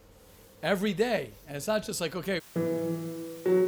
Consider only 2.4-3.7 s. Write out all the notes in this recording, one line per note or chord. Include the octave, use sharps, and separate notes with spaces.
E3
F#3